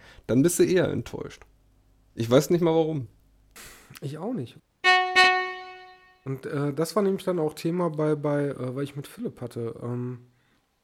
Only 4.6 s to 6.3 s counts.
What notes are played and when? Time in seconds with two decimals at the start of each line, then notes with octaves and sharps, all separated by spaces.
4.85 F#4
5.16 F#4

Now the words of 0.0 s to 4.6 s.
dann bist du eher enttäuscht. Ich weiß nicht mal warum. Ich auch nicht.